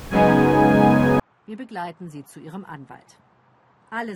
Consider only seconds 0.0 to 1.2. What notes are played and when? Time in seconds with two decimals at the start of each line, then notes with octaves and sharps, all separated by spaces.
0.11 F#2 C#3 G#3 B3 D#4 G#5
0.71 G#5